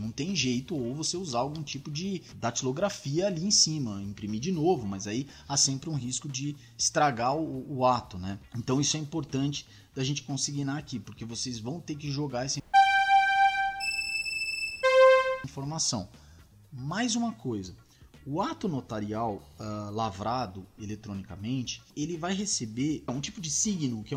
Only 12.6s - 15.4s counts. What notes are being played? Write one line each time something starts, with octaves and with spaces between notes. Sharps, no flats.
G5
E7
C5